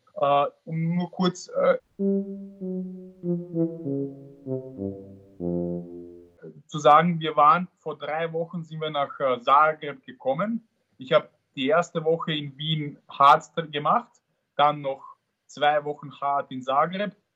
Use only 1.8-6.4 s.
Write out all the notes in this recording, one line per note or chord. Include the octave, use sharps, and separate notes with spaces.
G3
F#3
F3
E3
C#3
C3
G2
F2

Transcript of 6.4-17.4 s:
zu sagen, wir waren vor drei Wochen sind wir nach Zagreb gekommen. Ich habe die erste Woche in Wien hart gemacht, dann noch zwei Wochen hart in Zagreb